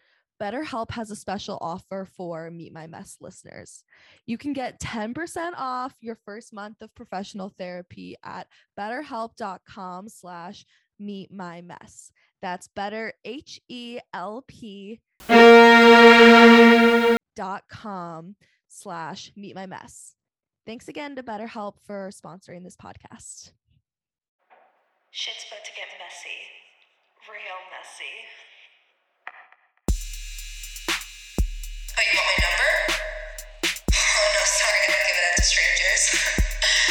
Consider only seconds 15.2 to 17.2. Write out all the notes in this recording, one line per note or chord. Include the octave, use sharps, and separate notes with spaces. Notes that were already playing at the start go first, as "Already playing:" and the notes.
A#3 A#4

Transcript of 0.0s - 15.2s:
BetterHelp has a special offer for Meet My Mess listeners. You can get 10% off your first month of professional therapy at betterhelp.com slash meet my mess. That's better H-E-L-P